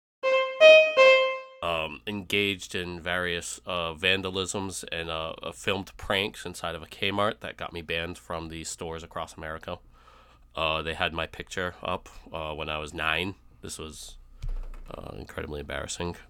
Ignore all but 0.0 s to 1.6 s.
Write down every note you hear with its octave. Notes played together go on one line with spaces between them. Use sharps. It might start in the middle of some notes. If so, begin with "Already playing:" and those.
C5
D#5
C5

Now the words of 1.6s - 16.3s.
um, engaged in various uh, vandalisms and uh, filmed pranks inside of a Kmart that got me banned from the stores across America. Uh, they had my picture up uh, when I was nine. This was uh, incredibly embarrassing.